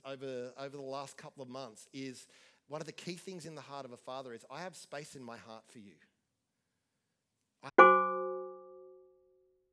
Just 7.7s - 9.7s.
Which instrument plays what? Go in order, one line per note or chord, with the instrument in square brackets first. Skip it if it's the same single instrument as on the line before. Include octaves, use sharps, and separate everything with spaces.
[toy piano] F#4 C5 G#5 D6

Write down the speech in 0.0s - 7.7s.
over, over the last couple of months, is one of the key things in the heart of a father is I have space in my heart for you. I,